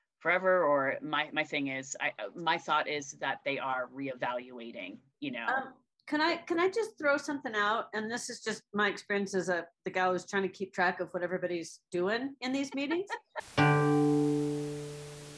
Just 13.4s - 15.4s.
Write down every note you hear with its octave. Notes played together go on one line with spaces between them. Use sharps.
D3 G4